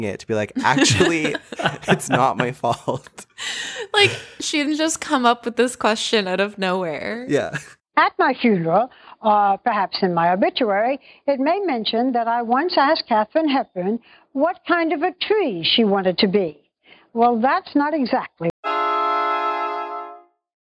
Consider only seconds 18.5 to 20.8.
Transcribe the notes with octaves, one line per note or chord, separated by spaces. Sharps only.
D4 F4 G#4 E5